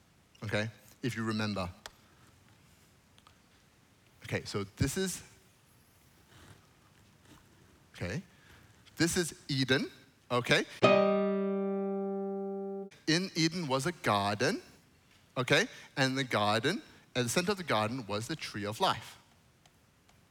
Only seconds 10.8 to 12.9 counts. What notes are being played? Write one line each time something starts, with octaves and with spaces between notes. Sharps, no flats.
G3 D#5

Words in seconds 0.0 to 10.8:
okay? If you remember. Okay, so this is, okay, this is Eden, okay?